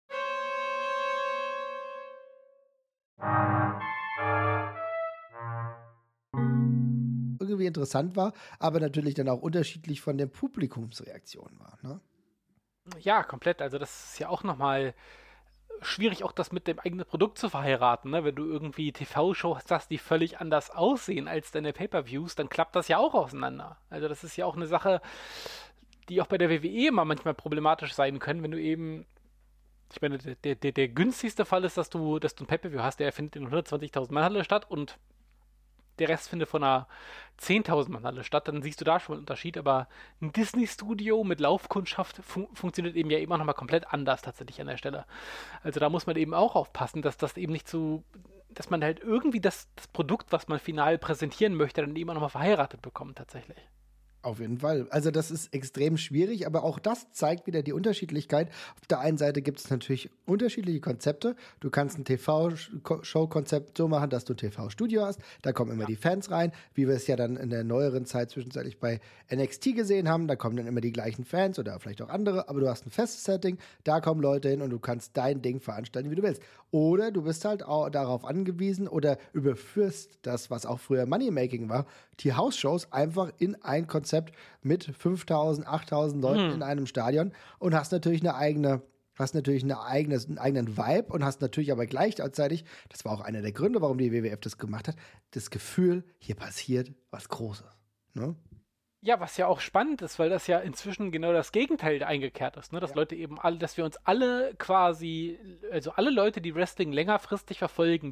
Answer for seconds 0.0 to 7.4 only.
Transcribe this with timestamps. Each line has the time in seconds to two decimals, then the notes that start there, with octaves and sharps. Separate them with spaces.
0.11 C5 C#5
3.20 G#2 B2 D#3 G3 G#3 D#4
3.80 A5 C6 C#6
4.17 G#2 A4 D5 F5 G#5
4.75 E5
5.32 A#2
6.34 C3 A#3